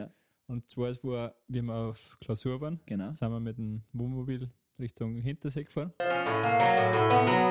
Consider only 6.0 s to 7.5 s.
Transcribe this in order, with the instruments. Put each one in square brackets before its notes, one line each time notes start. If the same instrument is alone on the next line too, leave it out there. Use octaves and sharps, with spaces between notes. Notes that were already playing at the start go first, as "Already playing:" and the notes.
Already playing: [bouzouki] F3
C#4
A2
A#3
F#3
A2
A2
B3
F#3